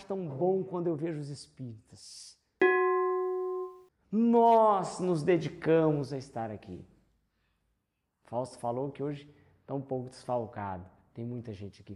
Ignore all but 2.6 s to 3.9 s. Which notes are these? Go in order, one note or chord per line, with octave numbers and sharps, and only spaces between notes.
F#4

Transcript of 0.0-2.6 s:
tão bom quando eu vejo os espíritas.